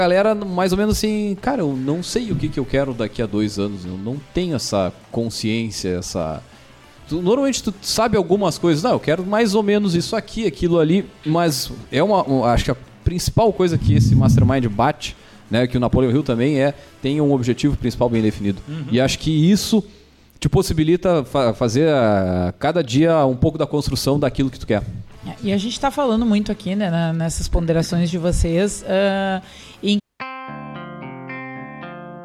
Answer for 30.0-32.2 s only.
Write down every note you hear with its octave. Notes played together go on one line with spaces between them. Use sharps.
C4
D2
F3
C3
C4
D2
F3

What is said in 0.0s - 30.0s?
galera, mais ou menos assim, cara, eu não sei o que, que eu quero daqui a dois anos. Eu não tenho essa consciência, essa. Tu, normalmente tu sabe algumas coisas, não, eu quero mais ou menos isso aqui, aquilo ali, mas é uma acho que a principal coisa que esse Mastermind bate né, que o Napoleon Hill também é tem um objetivo principal bem definido. Uhum. E acho que isso te possibilita fa fazer a, cada dia um pouco da construção daquilo que tu quer. E a gente está falando muito aqui, né, nessas ponderações de vocês, uh, em